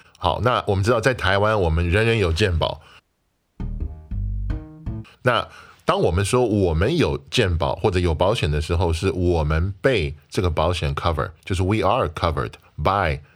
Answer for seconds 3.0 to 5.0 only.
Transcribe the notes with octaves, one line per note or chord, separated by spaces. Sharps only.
D#1
D#2
G1
D#3
A2